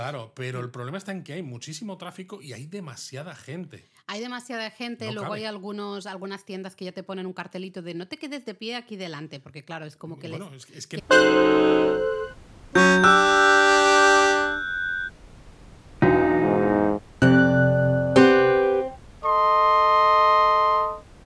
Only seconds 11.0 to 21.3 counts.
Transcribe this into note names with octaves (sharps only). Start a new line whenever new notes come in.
C#3 F#3 D#4 A4 C5 F#6
F#3 C#4 G6
D4 G4 E6 F#6
B1 E2 D4 D#4 F#4
G#2
F2 C3 D5 F#6
C4 G4 B4 F#5
A4 D#5 C6